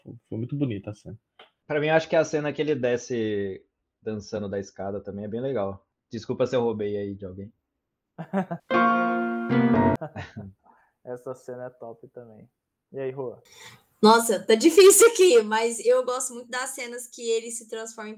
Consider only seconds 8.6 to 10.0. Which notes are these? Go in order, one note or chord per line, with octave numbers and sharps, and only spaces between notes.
A#3 F4 C5 C#6
C3 A#3 B3
G1 A#5